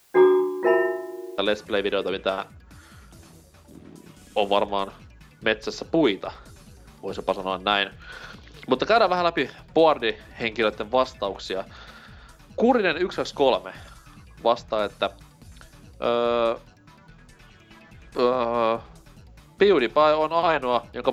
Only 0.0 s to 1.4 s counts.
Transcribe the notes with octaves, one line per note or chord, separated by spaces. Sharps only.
D4 F#4 A4 G#5 A#5 D6
F4 F#4 A#4 E5 G#5 B5